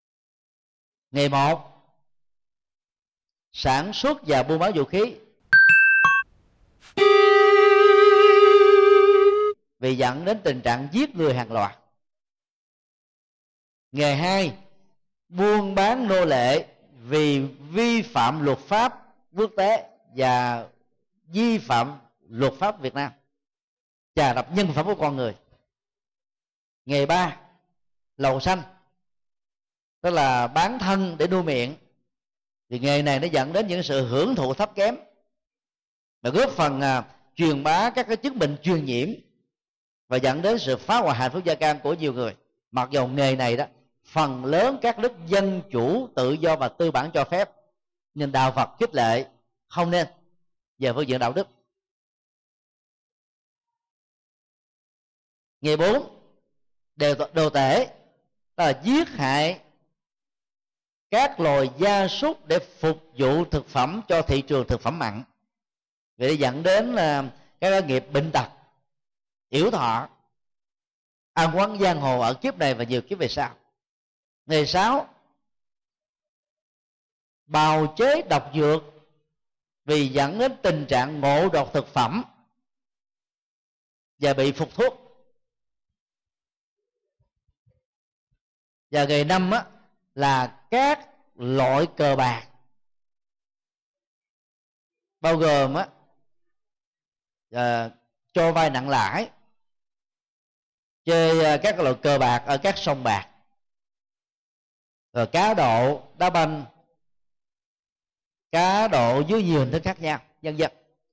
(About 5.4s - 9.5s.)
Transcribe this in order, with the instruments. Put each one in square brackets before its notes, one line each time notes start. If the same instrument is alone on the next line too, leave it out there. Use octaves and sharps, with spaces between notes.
[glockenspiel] G6
E7
C#6
[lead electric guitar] G4 [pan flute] G#4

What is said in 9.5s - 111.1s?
vì dẫn đến tình trạng giết người hàng loạt. Nghề hai, buôn bán nô lệ vì vi phạm luật pháp quốc tế và vi phạm luật pháp Việt Nam trà đập nhân phẩm của con người. Nghề ba lầu xanh tức là bán thân để nuôi miệng. Thì nghề này nó dẫn đến những sự hưởng thụ thấp kém và góp phần à, truyền bá các cái chứng bệnh truyền nhiễm và dẫn đến sự phá hoại hạnh phúc gia can của nhiều người. Mặc dù nghề này đó phần lớn các nước dân chủ tự do và tư bản cho phép nhưng đạo phật khích lệ không nên về phương diện đạo đức. Ngày bốn đều đồ tể là giết hại các loài gia súc để phục vụ thực phẩm cho thị trường thực phẩm mặn. Để dẫn đến là các nghiệp bệnh tật, yếu thọ, ăn quán giang hồ ở kiếp này và nhiều kiếp về sau. Ngày sáu, bào chế độc dược vì dẫn đến tình trạng ngộ độc thực phẩm và bị phục thuốc. Và ngày năm á, là các loại cờ bạc. Bao gồm á à, cho vay nặng lãi chơi à, các loại cờ bạc ở các sông bạc. Rồi cá độ đá banh cá độ dưới nhiều hình thức khác nhau dân dân